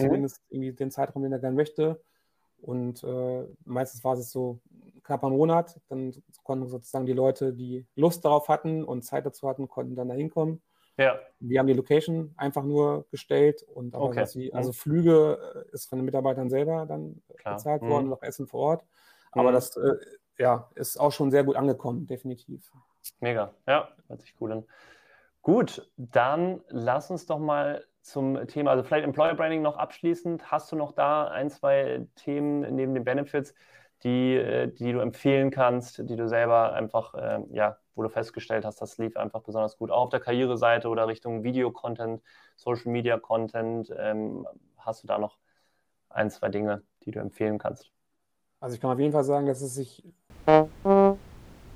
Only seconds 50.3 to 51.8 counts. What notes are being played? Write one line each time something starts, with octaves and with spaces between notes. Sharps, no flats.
D#3
G3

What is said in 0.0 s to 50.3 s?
zumindest irgendwie den Zeitraum, den er gerne möchte. Und äh, meistens war es so knapp ein Monat. Dann konnten sozusagen die Leute, die Lust darauf hatten und Zeit dazu hatten, konnten dann da hinkommen. Ja. Wir haben die Location einfach nur gestellt und aber okay. sie, also mhm. Flüge äh, ist von den Mitarbeitern selber dann Klar. bezahlt worden, mhm. noch Essen vor Ort. Aber mhm. das äh, ja, ist auch schon sehr gut angekommen, definitiv. Mega, ja, hört sich cool an. Gut, dann lass uns doch mal zum Thema, also vielleicht Employer Branding noch abschließend. Hast du noch da ein, zwei Themen neben den Benefits, die, äh, die du empfehlen kannst, die du selber einfach, äh, ja, wo du festgestellt hast, das lief einfach besonders gut, auch auf der Karriereseite oder Richtung Video-Content, Social-Media-Content, ähm, hast du da noch ein, zwei Dinge, die du empfehlen kannst? Also ich kann auf jeden Fall sagen, dass es sich